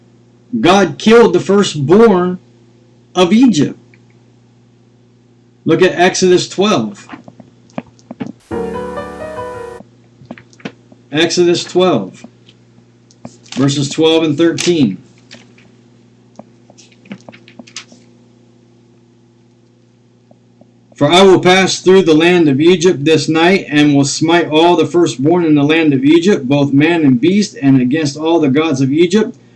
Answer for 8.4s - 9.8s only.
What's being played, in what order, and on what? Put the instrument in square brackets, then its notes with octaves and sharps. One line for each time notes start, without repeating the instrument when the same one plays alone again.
[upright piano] D2 D3 F#3 A#4
B4
D5
D#5
B4
A#4